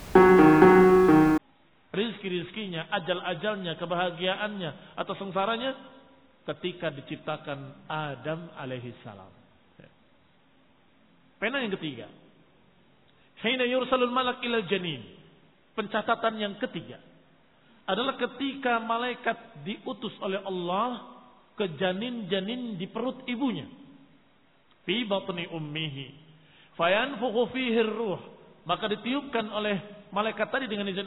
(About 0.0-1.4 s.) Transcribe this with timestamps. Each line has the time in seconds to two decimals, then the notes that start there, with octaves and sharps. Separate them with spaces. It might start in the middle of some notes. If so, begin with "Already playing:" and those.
0.15 F#3
0.38 D#3
0.62 F#3
1.08 D#3